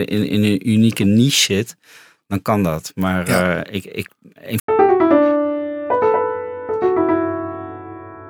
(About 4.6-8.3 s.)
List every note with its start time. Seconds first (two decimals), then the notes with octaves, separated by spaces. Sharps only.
4.68 A4
4.79 G4
4.89 F#4
5.00 E4
5.11 D4
5.90 B4
6.02 A4
6.14 B4
6.69 A4
6.82 F#4
6.96 E4
7.09 E4